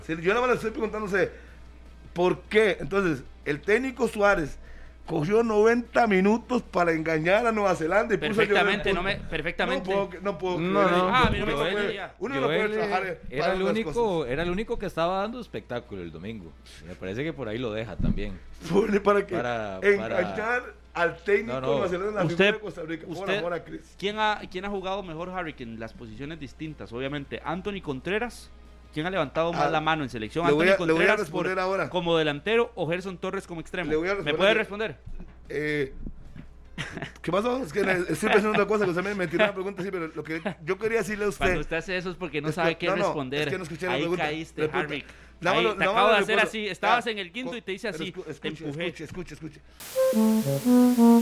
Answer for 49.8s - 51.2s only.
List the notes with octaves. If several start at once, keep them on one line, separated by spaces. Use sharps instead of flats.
C5
A3
C#3
B3
A#3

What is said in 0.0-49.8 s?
Yo nada más le estoy preguntándose, ¿por qué? Entonces, el técnico Suárez cogió 90 minutos para engañar a Nueva Zelanda y puso a Perfectamente, no me, perfectamente. No puedo, no puedo No, creer no. Ah, no me Uno puede- no puede trabajar era para el único, cosas. era el único que estaba dando espectáculo el domingo. Me parece que por ahí lo deja también. Pone para que Para- engañar al técnico No, no. Nueva Zelanda en la Usted- figura de Costa Rica. Por usted- amor a Cristo. ¿Quién ha, ¿Quién ha jugado mejor, Harry, que en las posiciones distintas? Obviamente, Anthony Contreras ¿quién ha levantado más Ah, la mano en selección? le voy a- le voy a responder por- ahora. como delantero o Gerson Torres como extremo. Le voy a ¿Me puede responder? Eh, ¿Qué pasó? Es que estoy pensando en otra cosa que usted me, me tiró una pregunta así, pero lo que yo quería decirle a usted. Cuando usted hace eso es porque no Es sabe que- qué no, no, responder. es que no escuché la Ahí pregunta. caíste. Harry. Dámelo- Ahí te acabo de hacer así. Estabas Ah, en el quinto con- y te hice así. escu- te Escuche, empujé. escuche, escuche, escuche.